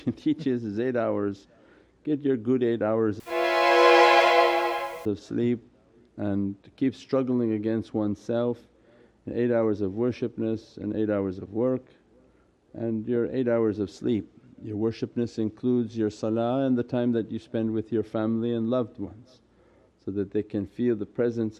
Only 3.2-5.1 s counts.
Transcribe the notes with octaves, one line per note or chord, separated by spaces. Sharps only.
F4 B4 C#5 E5 G#5 C6